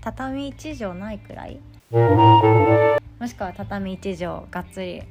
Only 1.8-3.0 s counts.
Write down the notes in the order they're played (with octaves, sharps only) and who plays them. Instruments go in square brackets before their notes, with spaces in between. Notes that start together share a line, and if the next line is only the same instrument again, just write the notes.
[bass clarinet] A#2 [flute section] A#4
[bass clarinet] G2
[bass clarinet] A2 [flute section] A#5
[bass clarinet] A2 [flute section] A4
[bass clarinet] A#2
G2
[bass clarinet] A2 [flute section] D5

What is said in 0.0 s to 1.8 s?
畳1畳ないくらい。